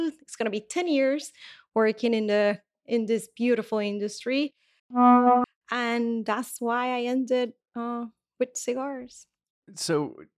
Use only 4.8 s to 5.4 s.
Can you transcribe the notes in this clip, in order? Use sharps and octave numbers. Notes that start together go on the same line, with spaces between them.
B3
B3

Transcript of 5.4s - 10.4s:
and that's why I ended uh, with cigars. So,